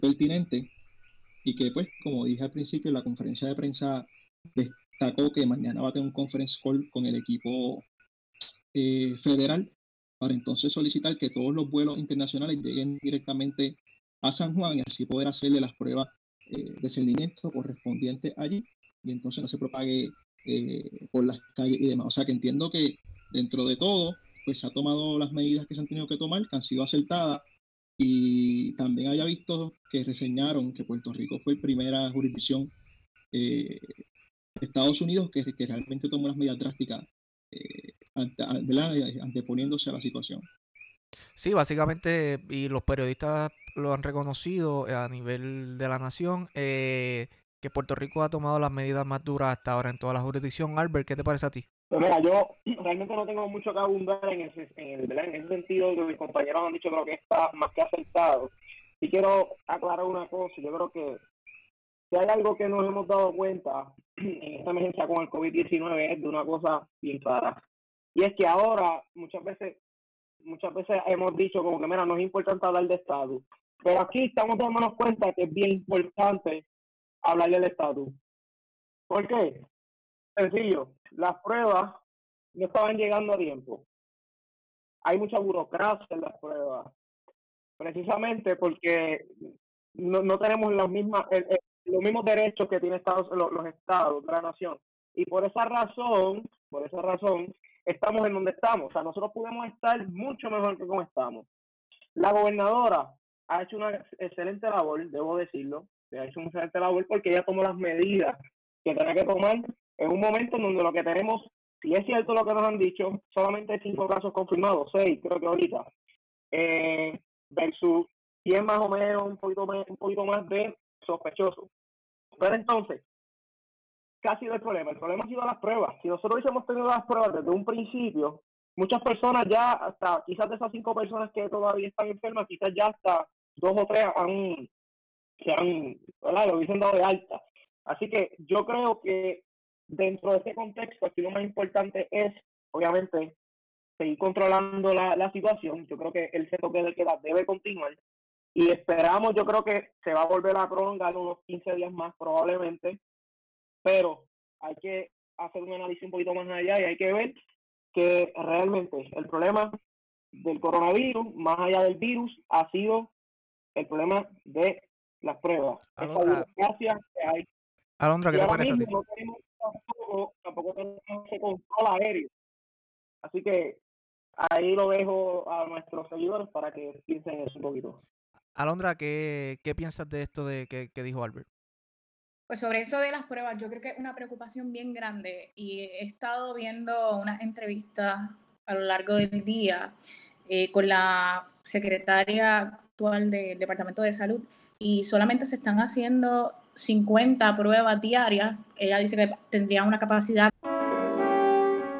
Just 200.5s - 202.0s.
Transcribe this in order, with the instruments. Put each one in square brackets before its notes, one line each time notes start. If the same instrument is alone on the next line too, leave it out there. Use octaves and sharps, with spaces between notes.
[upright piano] C#4 [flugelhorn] E4
[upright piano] A3 C#4
G3 A#3
[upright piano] A3 C#4 [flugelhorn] G4
[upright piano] C#4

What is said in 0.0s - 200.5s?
pertinentes y que, pues, como dije al principio, en la conferencia de prensa destacó que mañana va a tener un conference call con el equipo eh, federal para entonces solicitar que todos los vuelos internacionales lleguen directamente a San Juan y así poder hacerle las pruebas eh, de seguimiento correspondientes allí y entonces no se propague eh, por las calles y demás. O sea que entiendo que dentro de todo, pues se ha tomado las medidas que se han tenido que tomar, que han sido acertadas y también haya visto que reseñaron que Puerto Rico fue primera jurisdicción eh, de Estados Unidos que, realmente tomó las medidas drásticas eh, anteponiéndose a la situación. Sí, básicamente, y los periodistas lo han reconocido a nivel de la nación, eh, que Puerto Rico ha tomado las medidas más duras hasta ahora en toda la jurisdicción. Albert, ¿qué te parece a ti? Pues mira, yo realmente no tengo mucho que abundar en ese, en, el, en ese sentido, que mis compañeros han dicho, creo que está más que acertado. Y quiero aclarar una cosa, yo creo que si hay algo que nos hemos dado cuenta en esta emergencia con el COVID-19 es de una cosa bien clara. Y es que ahora muchas veces muchas veces hemos dicho como que, mira, no es importante hablar de estatus. Pero aquí estamos dándonos cuenta que es bien importante hablar del estatus. ¿Por qué? Sencillo, las pruebas no estaban llegando a tiempo. Hay mucha burocracia en las pruebas. Precisamente porque no, no tenemos las mismas, los mismos derechos que tienen Estados, los, estados de la nación. Y por esa razón, por esa razón, estamos en donde estamos. O sea, nosotros podemos estar mucho mejor que como estamos. La gobernadora ha hecho una excelente labor, debo decirlo, ha hecho una excelente labor porque ella tomó las medidas que tenía que tomar en un momento en donde lo que tenemos, si es cierto lo que nos han dicho, solamente cinco casos confirmados, seis creo que ahorita, eh, versus 100 más o menos, un poquito más, un poquito más de sospechoso. Pero entonces, ¿qué ha sido el problema? El problema ha sido las pruebas. Si nosotros hubiésemos tenido las pruebas desde un principio, muchas personas ya, hasta quizás de esas cinco personas que todavía están enfermas, quizás ya hasta dos o tres han, se han, ¿verdad? Lo hubiesen dado de alta. Así que yo creo que dentro de ese contexto, aquí lo más importante es, obviamente, seguir controlando la, la situación. Yo creo que el toque de queda debe continuar y esperamos, yo creo que se va a volver a prolongar unos 15 días más probablemente, pero hay que hacer un análisis un poquito más allá y hay que ver que realmente el problema del coronavirus, más allá del virus, ha sido el problema de las pruebas. Alondra, que hay. Alondra, ¿qué Y te ahora parece a ti? mismo no tenemos tampoco, tampoco tenemos ese control aéreo. Así que ahí lo dejo a nuestros seguidores para que piensen eso un poquito. Alondra, ¿qué, qué piensas de esto de que, que dijo Albert? Pues sobre eso de las pruebas, yo creo que es una preocupación bien grande y he estado viendo unas entrevistas a lo largo del día eh, con la secretaria actual del Departamento de Salud y solamente se están haciendo 50 pruebas diarias. Ella dice que tendría una capacidad